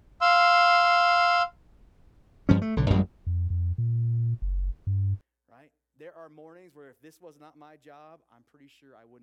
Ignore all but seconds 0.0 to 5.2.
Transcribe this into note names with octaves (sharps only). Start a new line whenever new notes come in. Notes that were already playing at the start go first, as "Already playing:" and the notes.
F5 C6 E6
G2 F3 C#4
A3
B1 D3
A1 F#2 G3 G#3
F2
F2
A#2
F#1
G2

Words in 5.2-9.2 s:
right? There are mornings where if this was not my job, I'm pretty sure I would